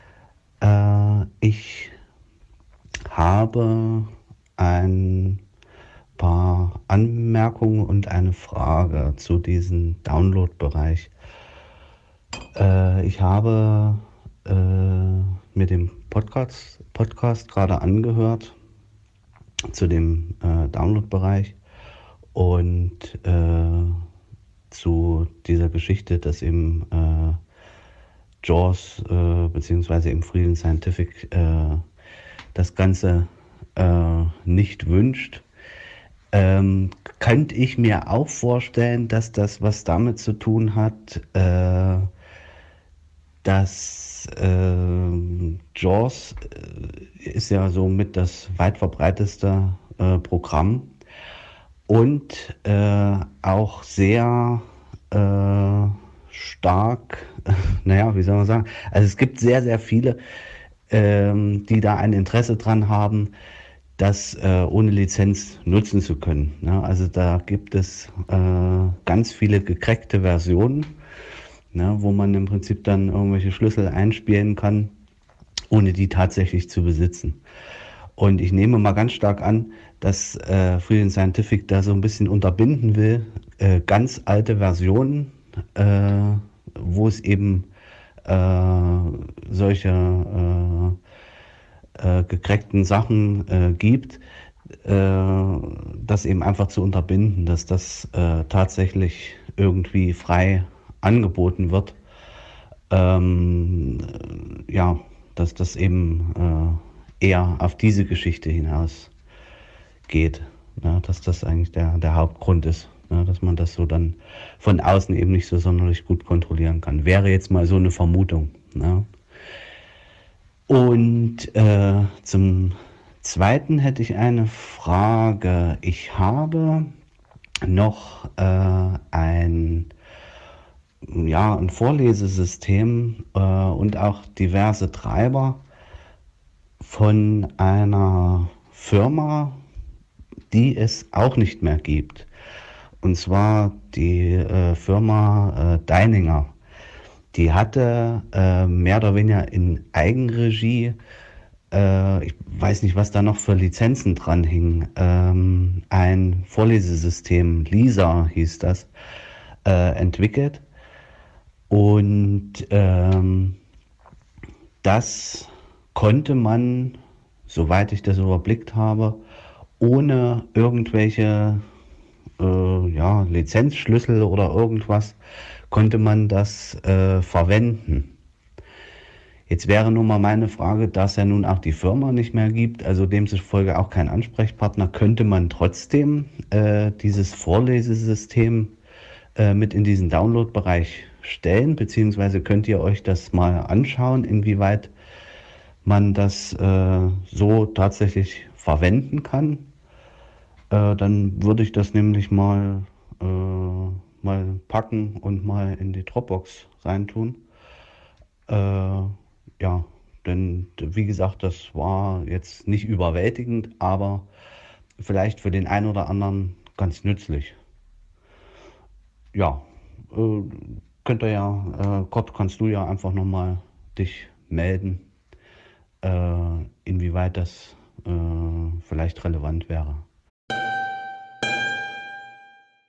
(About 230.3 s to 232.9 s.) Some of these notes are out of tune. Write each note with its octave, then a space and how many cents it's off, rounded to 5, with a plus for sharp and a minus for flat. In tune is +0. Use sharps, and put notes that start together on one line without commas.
G5 -10
G5 +30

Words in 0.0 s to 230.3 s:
Äh, ich habe ein paar Anmerkungen und eine Frage zu diesem Download-Bereich. Äh, ich habe äh, mir den Podcast, Podcast gerade angehört zu dem äh, Download-Bereich und äh, zu dieser Geschichte, dass eben äh, Jaws äh, beziehungsweise im Freedom Scientific äh, das Ganze äh, nicht wünscht. Ähm, könnte ich mir auch vorstellen, dass das was damit zu tun hat, äh, dass äh, JAWS äh, ist ja somit das weit verbreiteste Programm und äh, auch sehr äh, stark, naja, wie soll man sagen, also es gibt sehr, sehr viele, ähm, die da ein Interesse dran haben, das äh, ohne Lizenz nutzen zu können. Ne? Also da gibt es äh, ganz viele gecrackte Versionen, ne, wo man im Prinzip dann irgendwelche Schlüssel einspielen kann, ohne die tatsächlich zu besitzen. Und ich nehme mal ganz stark an, dass äh, Free Scientific da so ein bisschen unterbinden will, äh, ganz alte Versionen, äh, wo es eben äh, solche äh, äh, gecrackten Sachen gibt, das eben einfach zu unterbinden, dass das tatsächlich irgendwie frei angeboten wird. Ähm, ja, dass das eben eher auf diese Geschichte hinaus geht. Ja, dass das eigentlich der, der Hauptgrund ist, ja, dass man das so dann von außen eben nicht so sonderlich gut kontrollieren kann. Wäre jetzt mal so eine Vermutung. Ja. Und äh, zum Zweiten hätte ich eine Frage. Ich habe noch äh, ein, ja, ein Vorlesesystem äh, und auch diverse Treiber von einer Firma, die es auch nicht mehr gibt. Und zwar die äh, Firma äh, Deininger. Die hatte äh, mehr oder weniger in Eigenregie, äh, ich weiß nicht, was da noch für Lizenzen dran hing, ähm, ein Vorlesesystem, Lisa hieß das, äh, entwickelt. Und ähm, das konnte man, soweit ich das überblickt habe, ohne irgendwelche äh, ja, Lizenzschlüssel oder irgendwas, konnte man das äh, verwenden. Jetzt wäre nun mal meine Frage, da es ja nun auch die Firma nicht mehr gibt, also demzufolge auch kein Ansprechpartner, könnte man trotzdem äh, dieses Vorlesesystem äh, mit in diesen Download-Bereich stellen, beziehungsweise könnt ihr euch das mal anschauen, inwieweit man das äh, so tatsächlich verwenden kann, äh, dann würde ich das nämlich mal äh, packen und mal in die Dropbox reintun. Äh, ja, denn wie gesagt, das war jetzt nicht überwältigend, aber vielleicht für den einen oder anderen ganz nützlich. Ja, äh, könnt ihr ja, äh, Gott, kannst du ja einfach nochmal dich melden, inwieweit das äh, vielleicht relevant wäre.